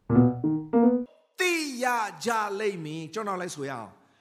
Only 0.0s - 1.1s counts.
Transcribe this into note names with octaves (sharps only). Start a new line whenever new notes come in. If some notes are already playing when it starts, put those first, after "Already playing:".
A#2
B2
D#3
A#3
B3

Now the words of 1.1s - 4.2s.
သိရကြလိမ့်မည်ကျွန်တော်လည်းဆိုရအောင်